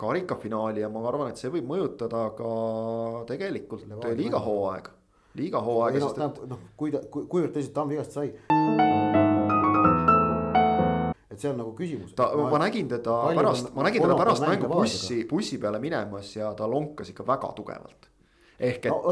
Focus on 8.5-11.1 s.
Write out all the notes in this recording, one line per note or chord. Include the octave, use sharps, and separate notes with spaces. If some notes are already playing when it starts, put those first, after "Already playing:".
Already playing: D#3 A5
A3
F#5
G#2
G#2 E5
G#2
D#6
G#2 C#6
D#6
E2 E6
A3 E6
A3
A3 F#5
E2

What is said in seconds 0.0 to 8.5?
karikafinaali ja ma arvan, et see võib mõjutada ka tegelikult liiga hooaega liiga hooaega, sest et. noh, kui ta, kuivõrd tõsiselt Tamm vigast sai,